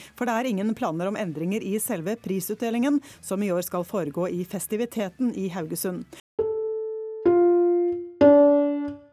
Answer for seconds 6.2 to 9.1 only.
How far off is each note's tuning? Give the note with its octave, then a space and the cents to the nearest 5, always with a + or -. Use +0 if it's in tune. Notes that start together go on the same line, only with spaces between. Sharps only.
A4 -5
F4 +0
D4 -30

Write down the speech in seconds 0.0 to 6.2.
For det er ingen planer om endringer i selve prisutdelingen, som i år skal foregå i festiviteten i Haugesund.